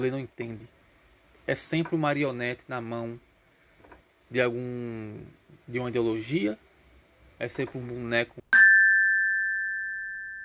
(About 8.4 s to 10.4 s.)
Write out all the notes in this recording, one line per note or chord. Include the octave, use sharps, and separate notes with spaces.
G6 A6